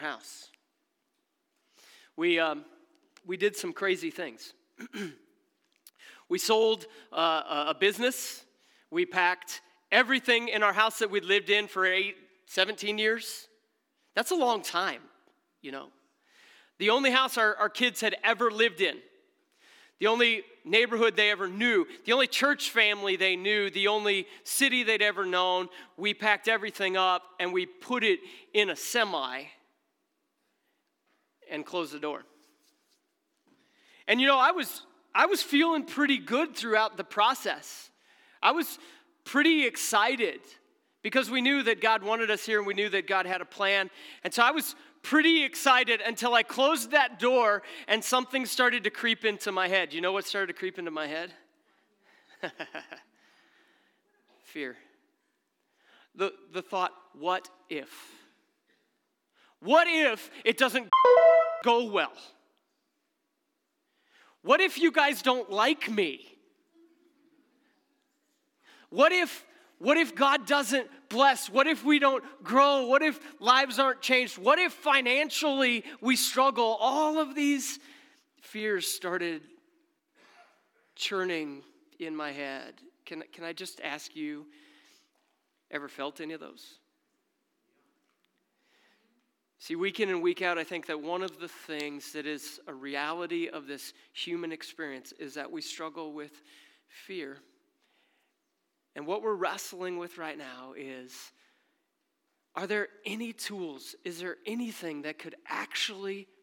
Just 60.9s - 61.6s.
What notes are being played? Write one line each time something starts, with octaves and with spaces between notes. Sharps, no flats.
C6
B4
E5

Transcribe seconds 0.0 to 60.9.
house. We, um, we did some crazy things. we sold uh, a business. We packed everything in our house that we'd lived in for eight, 17 years. That's a long time, you know the only house our, our kids had ever lived in, the only neighborhood they ever knew, the only church family they knew, the only city they'd ever known. We packed everything up and we put it in a semi and closed the door. And you know, I was I was feeling pretty good throughout the process. I was pretty excited because we knew that God wanted us here and we knew that God had a plan. And so I was pretty excited until I closed that door and something started to creep into my head. You know what started to creep into my head? Fear. The, the thought, what if? What if it doesn't